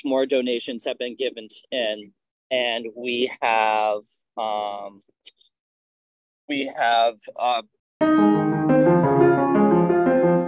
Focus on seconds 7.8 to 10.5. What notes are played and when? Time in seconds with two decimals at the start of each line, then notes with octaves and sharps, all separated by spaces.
8.01 D#4
8.18 G#3
8.34 D#3
8.52 D#3
8.69 C4
8.86 F3
9.03 C#3
9.20 F4
9.37 C#4
9.55 G#3
9.71 F3
9.89 F4
10.06 C4
10.23 F3